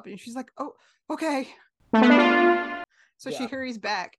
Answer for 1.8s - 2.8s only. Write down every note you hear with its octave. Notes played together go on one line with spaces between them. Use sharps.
A3
B3
D4
F4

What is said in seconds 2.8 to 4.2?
So she hurries back.